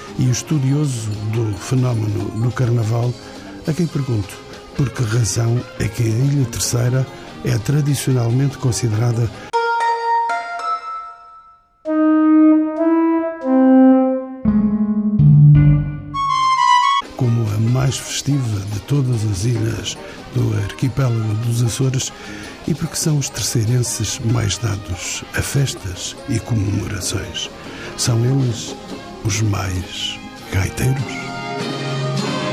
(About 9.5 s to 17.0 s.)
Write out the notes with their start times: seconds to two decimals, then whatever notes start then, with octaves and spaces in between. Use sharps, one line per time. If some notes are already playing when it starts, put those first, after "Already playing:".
9.53 A#4
9.80 A#5
10.29 F5
10.59 E6
11.87 D#4
12.78 E4
13.43 C4
14.45 G#3 A3
15.19 D3
15.54 G1 D4
16.14 C#6
16.28 C6
16.57 B5
16.82 C#6